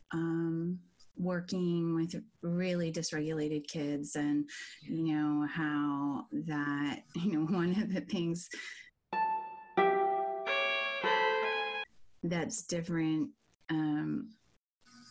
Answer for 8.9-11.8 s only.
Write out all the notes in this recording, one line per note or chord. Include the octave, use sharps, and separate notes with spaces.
A5
G4 E5
C#5 D6
A4 C5 B5
G#5